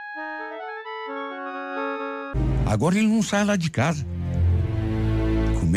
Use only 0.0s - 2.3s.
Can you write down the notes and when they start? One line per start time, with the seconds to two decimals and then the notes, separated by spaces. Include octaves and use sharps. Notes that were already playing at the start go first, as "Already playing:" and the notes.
Already playing: G#5
0.16 D#4
0.39 A4
0.50 E5
0.59 A4 F#5
0.68 G#5
0.76 A5
0.84 A4 B5
1.08 C#4
1.15 C#6
1.30 F#4
1.46 D#6
1.53 C#4
1.76 A4
1.99 C#4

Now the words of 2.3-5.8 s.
Agora ele não sai lá de casa. Como